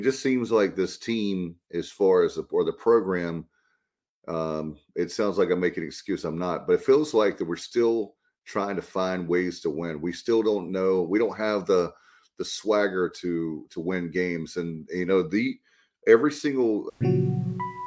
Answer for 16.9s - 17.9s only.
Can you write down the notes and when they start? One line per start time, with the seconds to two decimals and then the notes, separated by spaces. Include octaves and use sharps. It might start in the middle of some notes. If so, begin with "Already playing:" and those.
17.01 A#2 C#3 F3 F#3 F#4
17.60 B5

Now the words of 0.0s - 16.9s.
just seems like this team, as far as the, or the program, um, it sounds like I'm making an excuse. I'm not, but it feels like that we're still trying to find ways to win. We still don't know. We don't have the the swagger to to win games. And you know the every single